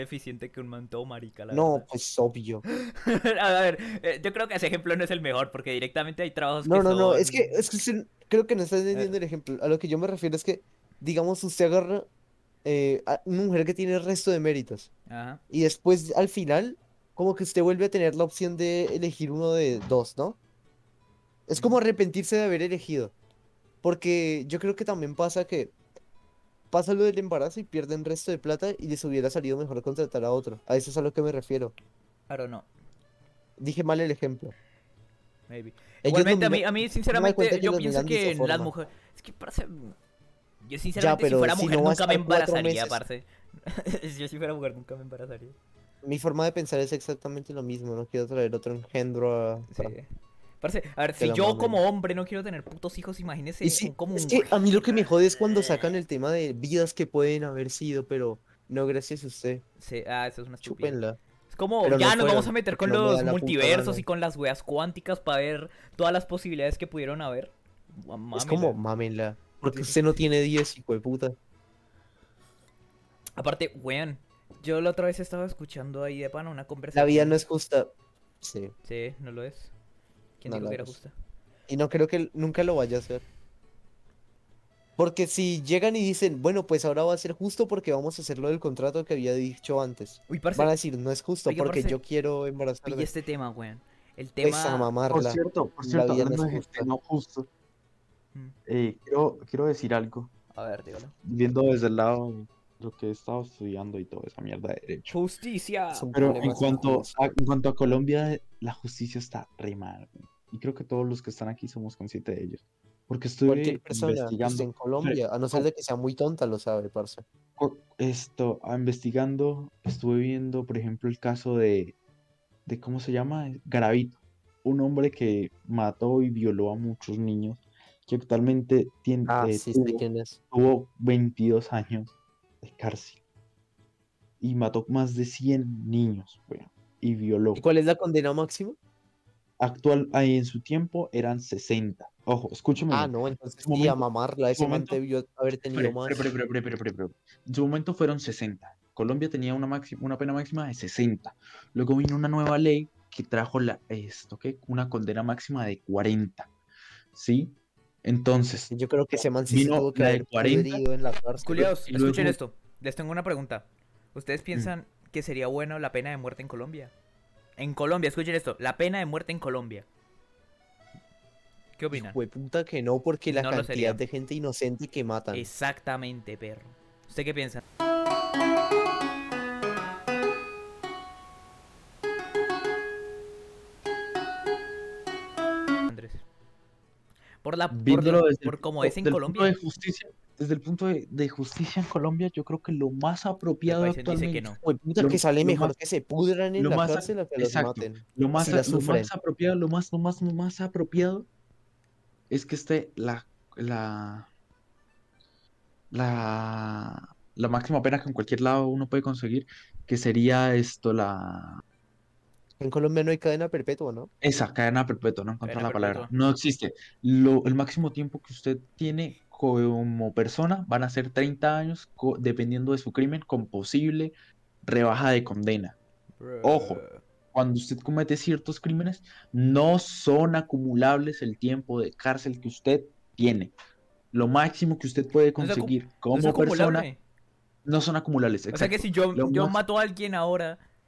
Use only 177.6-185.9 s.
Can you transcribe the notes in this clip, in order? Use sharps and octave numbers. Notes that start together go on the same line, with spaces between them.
E4
E4
F#4
C#4
E4
F#4
G#4
F#4
C#4
B3
G#3
F#3
B3
G#4
F#4
G#4
F#4
G#4
F#4
G#4
G#4
F#4
G#4
F#4
E4
C#4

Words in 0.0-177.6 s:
eficiente que un manto marica, la No, verdad. pues obvio. a ver, eh, yo creo que ese ejemplo no es el mejor, porque directamente hay trabajos No, que no, no, son- es que, es que creo que no está entendiendo Eh. el ejemplo. A lo que yo me refiero es que, digamos, usted agarra eh, a una mujer que tiene el resto de méritos Ajá. y después al final, como que usted vuelve a tener la opción de elegir uno de dos, ¿no? Es como arrepentirse de haber elegido. Porque yo creo que también pasa que pasa lo del embarazo y pierden resto de plata y les hubiera salido mejor contratar a otro. A eso es a lo que me refiero. Don't know, Dije mal el ejemplo. maybe. Igualmente, a no mí, a mí sinceramente, yo pienso que las mujeres... Es que, parce... Yo sinceramente, pero si fuera si mujer, no va a nunca me embarazaría, parce. yo si fuera mujer, nunca me embarazaría. Mi forma de pensar es exactamente lo mismo. No quiero traer otro engendro a... Sí. A ver, si yo mamen. como hombre no quiero tener putos hijos, imagínese un- como es que a mí lo que me jode es cuando sacan el tema de vidas que pueden haber sido, pero no gracias a usted. Sí, ah, eso es una. Chúpenla. Es como, Pero no ya nos vamos a meter con me los puta multiversos y con las weas cuánticas para ver todas las posibilidades que pudieron haber. Es como, mámenla. Porque usted no tiene 10, hijo de puta. Aparte, weón, yo la otra vez estaba escuchando ahí de pana una conversación. La vida no es justa. Sí. Sí, no lo es. ¿Quién No dijo que era justa? Y no creo que nunca lo vaya a hacer. Porque si llegan y dicen, bueno, pues ahora va a ser justo porque vamos a hacer lo del contrato que había dicho antes. Uy, parce, Van a decir, no es justo Oiga, porque parce, yo quiero embarazarme. este tema, weón. El Pues a tema... Por mamarla. cierto, por La cierto, vida no es no justo, Mm, eh, quiero, quiero decir algo, A ver, dígalo. viendo desde el lado lo que he estado estudiando y toda esa mierda de derecho. Justicia. Pero en cuanto a, en cuanto a Colombia, la justicia está re mal. Y creo que todos los que están aquí somos conscientes de ello. Porque Cualquier persona esté investigando en Colombia, a no ser de que sea muy tonta, lo sabe, parce. esto, ah, investigando, estuve viendo, por ejemplo, el caso de, de ¿cómo se llama? Garavito, un hombre que mató y violó a muchos niños, que actualmente tiene, Ah, eh, sí tuvo, quién es. tuvo 22 años de cárcel y mató más de 100 niños, weón, y violó. ¿Y cuál es la condena máxima? Actual, ahí en su tiempo eran 60 Ojo, escúcheme. Ah, no, entonces Su sí, a momento- mamarla. Ese momento- debió haber tenido Espere, más. espere, espere. En su momento fueron 60. Colombia tenía una, máxima, una pena máxima de 60. Luego vino una nueva ley que trajo la, esto, ¿qué? una condena máxima de 40. ¿Sí? Entonces, Yo creo que ese man sí se tuvo que haber 40. pudrido en la cárcel. Culiados, luego- escuchen esto. Les tengo una pregunta. ¿Ustedes Mm. piensan que sería bueno la pena de muerte en Colombia? En Colombia, escuchen esto. La pena de muerte en Colombia. ¿Qué opinan? Fue puta que no, porque la No cantidad de gente inocente que matan. Exactamente, perro. ¿Usted qué piensa,